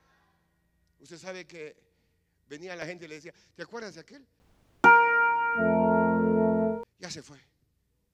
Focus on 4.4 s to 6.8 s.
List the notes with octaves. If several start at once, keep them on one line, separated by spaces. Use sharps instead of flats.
A#4
F2 A3